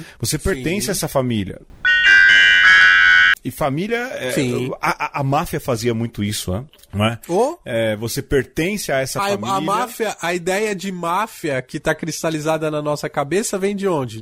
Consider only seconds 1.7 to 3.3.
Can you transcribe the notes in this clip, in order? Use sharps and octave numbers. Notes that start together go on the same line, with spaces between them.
F#6 A#6 F7 G7
G6 G#6 B6 D7 F7
G#6 C7 F#7
E6 F#6 G#6 A#6 C#7 G7
F#6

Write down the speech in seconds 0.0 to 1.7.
Você pertence Sim. a essa família.